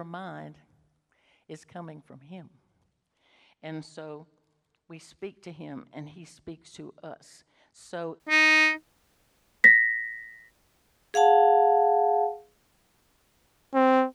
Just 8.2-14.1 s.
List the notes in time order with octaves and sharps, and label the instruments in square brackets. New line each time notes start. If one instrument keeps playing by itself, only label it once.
[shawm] D#4
[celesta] A#6 B6
[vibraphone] G#4 F5 F#5 A5
[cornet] C4